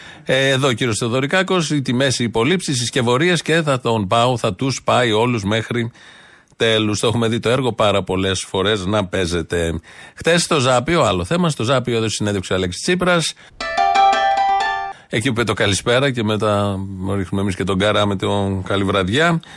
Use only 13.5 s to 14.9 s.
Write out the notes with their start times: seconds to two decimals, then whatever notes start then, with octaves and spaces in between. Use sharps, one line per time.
13.60 D5 E5
13.77 G4 F5
13.95 G4 E5 G5
14.13 D5 E5 G5
14.31 D5
14.37 G5 B5
14.49 G4
14.60 F5 A5
14.65 G4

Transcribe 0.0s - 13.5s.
Ε, εδώ ο κύριος Θεοδωρικάκος, οι τιμές, οι υπολείψει, οι συσκευωρίε και θα τον πάω, θα τους πάει όλους μέχρι τέλους. Το έχουμε δει το έργο πάρα πολλές φορές να παίζεται. Χθες στο Ζάπιο, άλλο θέμα, στο Ζάπιο έδωσε συνέντευξη ο Αλέξης Τσίπρας.